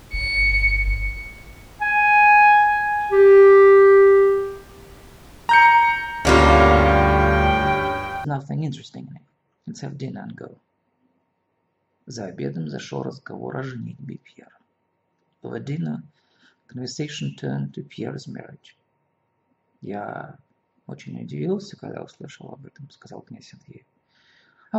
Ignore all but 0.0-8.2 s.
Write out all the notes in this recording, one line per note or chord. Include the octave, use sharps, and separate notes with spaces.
G1 C#7
G#5
G4
A#5 G6 C#7
D2 G2 D3 G3 A#3 C#4 F4
G5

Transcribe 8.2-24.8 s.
nothing interesting in it. Let's have dinner and go. За обедом зашел разговор о женитьбе Пьера. Over dinner, conversation turned to Pierre's marriage. Я очень удивился, когда услышал об этом, сказал князь Андрей. I